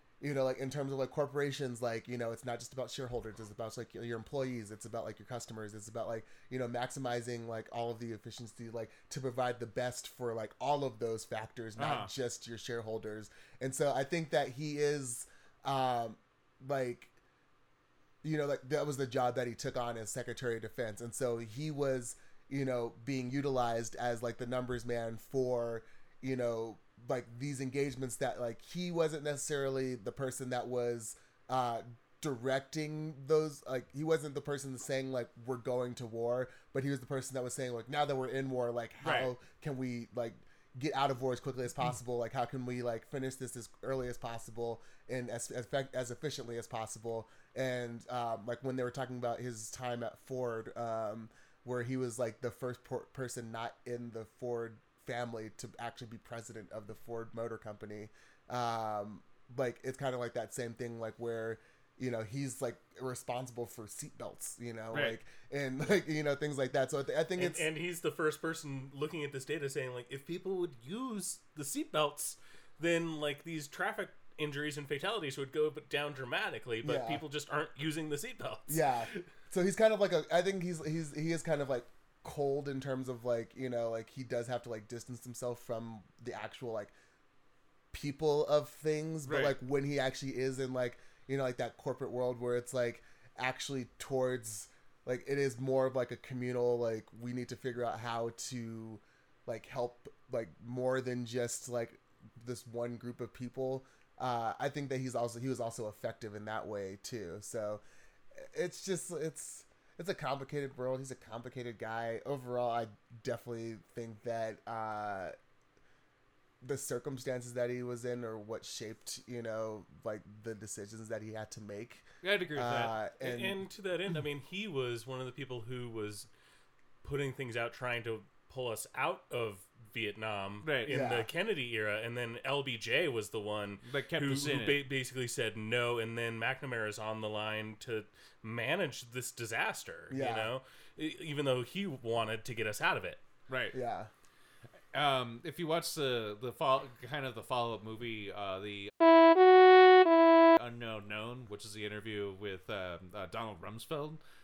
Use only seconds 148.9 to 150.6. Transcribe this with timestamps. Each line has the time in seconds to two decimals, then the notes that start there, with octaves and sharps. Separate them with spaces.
149.01 E4
149.36 F#4
150.06 E4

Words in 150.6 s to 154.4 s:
Unknown Known, which is the interview with um, uh, Donald Rumsfeld,